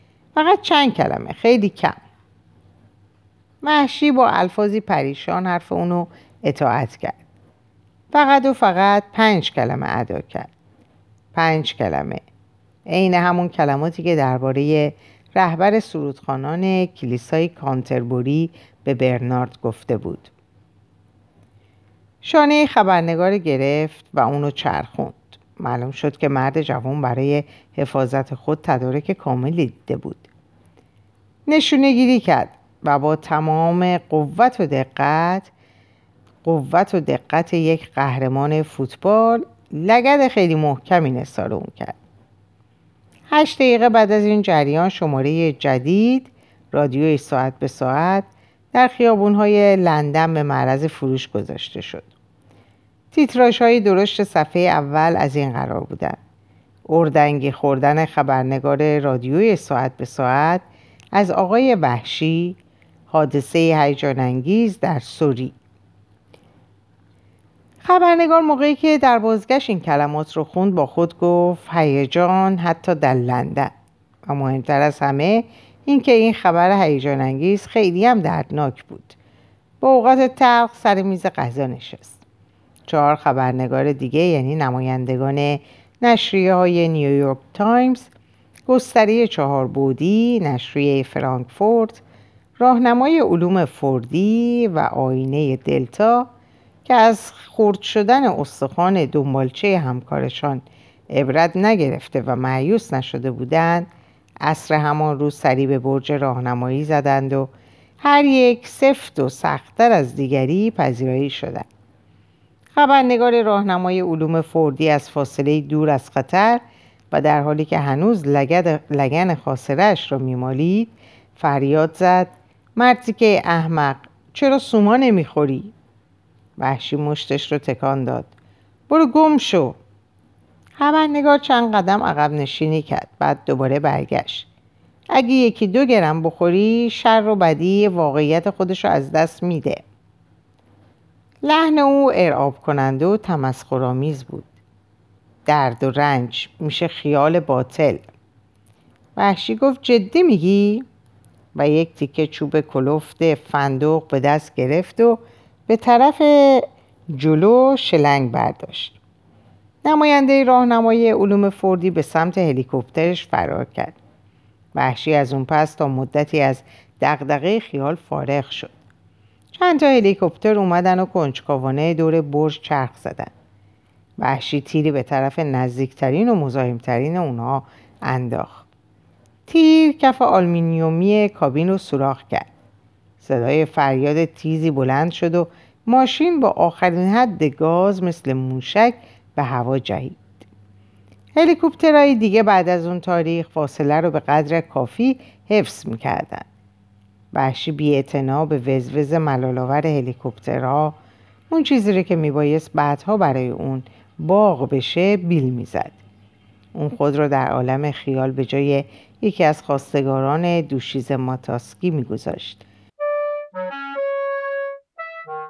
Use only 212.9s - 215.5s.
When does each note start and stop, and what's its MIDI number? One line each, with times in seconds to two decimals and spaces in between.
213.00 213.41 74
213.53 213.66 54
213.69 213.95 61
213.96 214.73 73
214.98 215.21 76
215.27 215.45 51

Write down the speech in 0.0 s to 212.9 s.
فقط چند کلمه خیلی کم. محشی با الفاظی پریشان حرف اونو اطاعت کرد. فقط و فقط پنج کلمه ادا کرد. پنج کلمه. عین همون کلماتی که درباره رهبر سرودخانان کلیسای کانتربوری به برنارد گفته بود. شانه خبرنگار گرفت و اونو چرخوند. معلوم شد که مرد جوان برای حفاظت خود تدارک کاملی دیده بود. نشونه گیری کرد و با تمام قوت و دقت قوت و دقت یک قهرمان فوتبال لگد خیلی محکمی نثار اون کرد. هشت دقیقه بعد از این جریان شماره جدید رادیوی ساعت به ساعت در خیابونهای لندن به معرض فروش گذاشته شد. تیتراش های درشت صفحه اول از این قرار بودند اردنگی خوردن خبرنگار رادیوی ساعت به ساعت از آقای وحشی حادثه هیجان انگیز در سوری. خبرنگار موقعی که در بازگشت این کلمات رو خوند با خود گفت هیجان حتی در لندن و مهمتر از همه اینکه این خبر هیجان انگیز خیلی هم دردناک بود. با اوقات تلخ سر میز غذا نشست. چهار خبرنگار دیگه یعنی نمایندگان نشریه های نیویورک تایمز گستره چهار بعدی نشریه فرانکفورت راهنمای علوم فوردی و آینه دلتا که از خورد شدن استخوان دنبالچه همکارشان عبرت نگرفته و معیوس نشده بودند عصر همان روز سری به برج راهنمایی زدند و هر یک سفت و سختتر از دیگری پذیرایی شدند خبرنگار راهنمای علوم فوردی از فاصله دور از خطر و در حالی که هنوز لگن خاصرش را میمالید فریاد زد مردی که احمق چرا سوما نمی‌خوری؟ وحشی مشتش رو تکان داد. برو گم شو. خبرنگار چند قدم عقب نشینی کرد بعد دوباره برگشت. اگه یکی دو گرم بخوری شر و بدی واقعیت خودش رو از دست میده. لحن او ارعاب کننده و تمسخرآمیز بود. درد و رنج میشه خیال باطل. وحشی گفت جدی میگی؟ و یک تیکه چوب کلفت فندوق به دست گرفت و به طرف جلو شلنگ برداشت. نماینده راهنمای علوم فوردی به سمت هلیکوپترش فرار کرد. وحشی از اون پس تا مدتی از دغدغه خیال فارغ شد. چند تا هلیکوپتر اومدن و کنجکاوانه دور برج چرخ زدن. وحشی تیری به طرف نزدیکترین و مزاحمترین اونها انداخت. تیر کف آلمینیومی کابین رو سوراخ کرد. صدای فریاد تیزی بلند شد و ماشین با آخرین حد گاز مثل موشک به هوا جهید. هلیکوپترهای دیگه بعد از اون تاریخ فاصله رو به قدر کافی حفظ می‌کردن. وحشی بی به وزوز ملالاور هلیکوپترها اون چیزی رو که میبایست بعدها برای اون باغ بشه بیل می‌زد. اون خود رو در عالم خیال به جای یکی از خواستگاران دوشیز ماتاسکی میگذاشت.